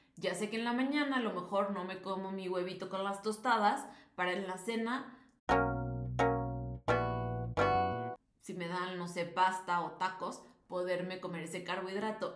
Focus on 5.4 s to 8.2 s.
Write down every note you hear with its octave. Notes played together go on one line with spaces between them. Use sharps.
B1 B2 F#3 A#3 C#4
F#3 A#3 C#4
A#1 A#2 E3 G3 B3 F#4
G1 G2 E3 G3 B3 F#4
F#2
A#2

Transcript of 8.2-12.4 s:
si me dan, no sé, pasta o tacos, poderme comer ese carbohidrato.